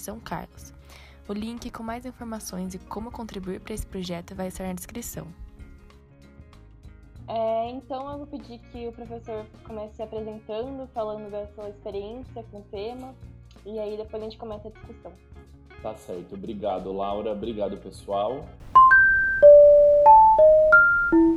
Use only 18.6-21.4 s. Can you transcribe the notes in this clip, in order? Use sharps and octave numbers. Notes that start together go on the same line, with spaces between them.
C6
G6
D5
A5
D#5
F6
E4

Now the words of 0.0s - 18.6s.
São Carlos. O link com mais informações e como contribuir para esse projeto vai estar na descrição. É, então eu vou pedir que o professor comece se apresentando, falando da sua experiência com o tema, e aí depois a gente começa a discussão. Tá certo, obrigado Laura, obrigado pessoal.